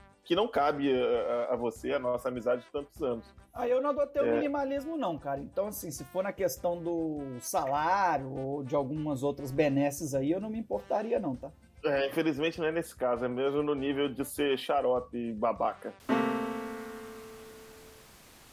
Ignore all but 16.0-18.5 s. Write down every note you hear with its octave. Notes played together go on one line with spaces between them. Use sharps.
C3 A3 A#3